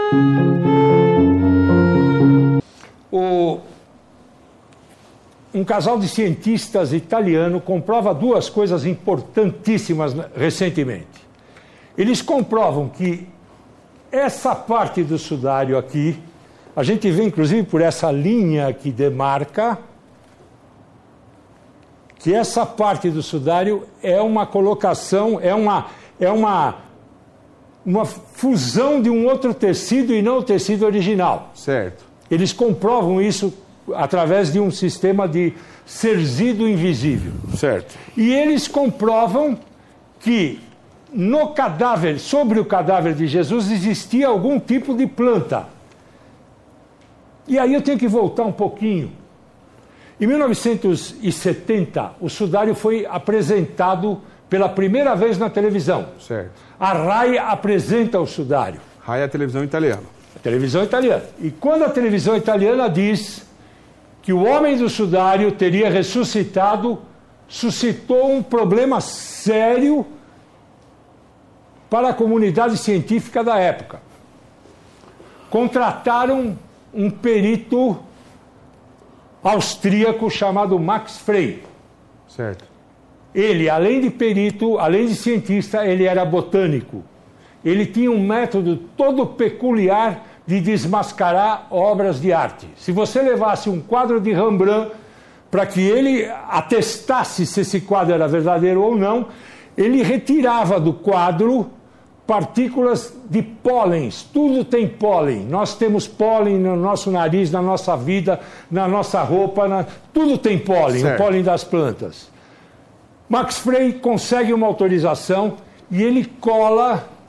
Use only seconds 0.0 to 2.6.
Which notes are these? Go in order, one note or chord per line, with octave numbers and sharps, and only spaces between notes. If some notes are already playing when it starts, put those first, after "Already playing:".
Already playing: G#4
C#3
F3
C#3 A4
F3
F#2
F#2 A#4
F3
C#3
C#3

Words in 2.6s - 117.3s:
O... Um casal de cientistas italiano comprova duas coisas importantíssimas recentemente. Eles comprovam que essa parte do sudário aqui, a gente vê inclusive por essa linha que demarca, que essa parte do sudário é uma colocação, é uma, é uma, uma fusão de um outro tecido e não o tecido original. Certo. Eles comprovam isso através de um sistema de cerzido invisível. Certo. E eles comprovam que no cadáver, sobre o cadáver de Jesus, existia algum tipo de planta. E aí eu tenho que voltar um pouquinho. Em 1970, o sudário foi apresentado pela primeira vez na televisão. Certo. A RAI apresenta o sudário. RAI é a televisão italiana. A televisão italiana. E quando a televisão italiana diz que o homem do sudário teria ressuscitado, suscitou um problema sério para a comunidade científica da época. Contrataram um perito austríaco chamado Max Frey. Certo. Ele, além de perito, além de cientista, ele era botânico. Ele tinha um método todo peculiar de desmascarar obras de arte. Se você levasse um quadro de Rembrandt para que ele atestasse se esse quadro era verdadeiro ou não, ele retirava do quadro partículas de pólens, tudo tem pólen. Nós temos pólen no nosso nariz, na nossa vida, na nossa roupa, na... tudo tem pólen, certo. o pólen das plantas. Max Frey consegue uma autorização e ele cola